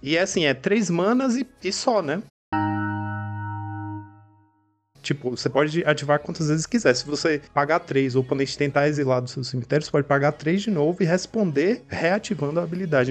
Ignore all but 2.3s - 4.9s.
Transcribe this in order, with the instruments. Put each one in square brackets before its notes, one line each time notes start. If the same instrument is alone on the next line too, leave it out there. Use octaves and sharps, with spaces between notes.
[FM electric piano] G#2 D#4 G5 A#5 E6 F#6